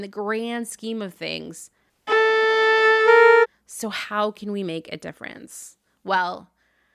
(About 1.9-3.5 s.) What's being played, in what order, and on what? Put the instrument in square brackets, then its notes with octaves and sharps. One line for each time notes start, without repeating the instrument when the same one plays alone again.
[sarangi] A4
[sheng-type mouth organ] A#4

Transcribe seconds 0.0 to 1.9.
the grand scheme of things.